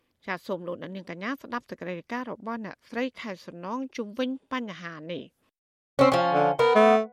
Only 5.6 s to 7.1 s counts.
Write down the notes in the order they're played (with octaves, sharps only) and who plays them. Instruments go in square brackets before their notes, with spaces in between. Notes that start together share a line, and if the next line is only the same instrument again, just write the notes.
[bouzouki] C4 C#4
F3 C#4
[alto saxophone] D3
[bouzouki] B3 [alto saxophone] A#4
[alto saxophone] A3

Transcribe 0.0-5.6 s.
ចាសសូមលោកអ្នកនាងកញ្ញាស្ដាប់សេចក្តីរាយការណ៍របស់អ្នកស្រីខែសំណងជុំវិញបញ្ហានេះ